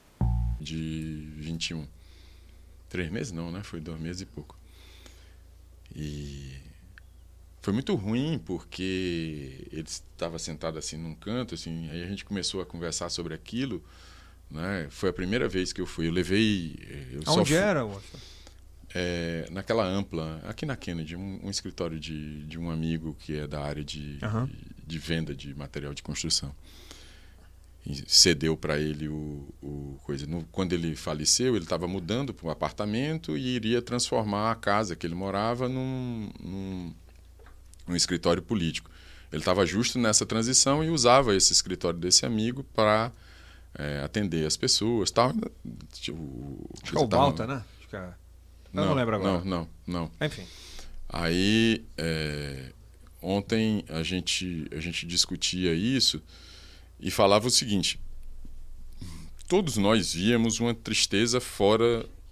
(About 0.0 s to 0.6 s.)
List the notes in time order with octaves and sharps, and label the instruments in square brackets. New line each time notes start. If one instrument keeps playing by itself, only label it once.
[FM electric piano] A#1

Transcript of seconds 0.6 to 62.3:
de 21. Três meses não, né? Foi dois meses e pouco. E foi muito ruim porque ele estava sentado assim num canto, assim, aí a gente começou a conversar sobre aquilo, né? Foi a primeira vez que eu fui. Eu levei. Eu Onde era, é, naquela ampla, aqui na Kennedy, um, um, escritório de, de um amigo que é da área de, uhum. de, de, venda de material de construção. E cedeu para ele o, o coisa. No, quando ele faleceu, ele estava mudando para um apartamento e iria transformar a casa que ele morava num, num um escritório político. Ele estava justo nessa transição e usava esse escritório desse amigo para é, atender as pessoas. Tal. O, Acho que é o Balta, né? Acho que é... Eu não, não lembro agora. Não, não, não. Enfim. Aí, é, ontem a gente, a gente discutia isso e falava o seguinte: todos nós víamos uma tristeza fora